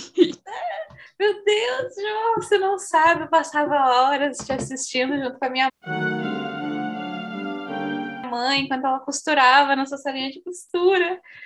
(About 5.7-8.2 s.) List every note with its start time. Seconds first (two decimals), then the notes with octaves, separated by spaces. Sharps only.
5.85 D#3 F#3 A3 F#5
6.22 D3 G3 C4 F5
6.58 D3 F3 A3 D4 F#5
6.94 F#3 A3 D4 F5
7.31 G3 B3 D4 F5
7.68 D3 G3 A#3 C#4 G5